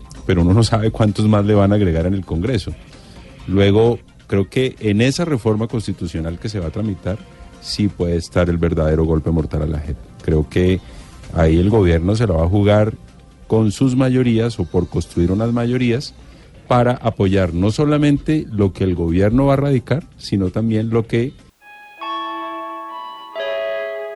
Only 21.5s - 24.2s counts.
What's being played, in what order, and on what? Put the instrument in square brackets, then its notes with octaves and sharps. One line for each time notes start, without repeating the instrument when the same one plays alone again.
[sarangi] G#5
[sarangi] E4 [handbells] A5 C#6
[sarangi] B5
[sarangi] G#4 [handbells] C#5 E5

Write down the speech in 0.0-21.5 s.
pero uno no sabe cuántos más le van a agregar en el Congreso. Luego, creo que en esa reforma constitucional que se va a tramitar, sí puede estar el verdadero golpe mortal a la JEP. Creo que ahí el gobierno se la va a jugar con sus mayorías o por construir unas mayorías para apoyar no solamente lo que el gobierno va a radicar, sino también lo que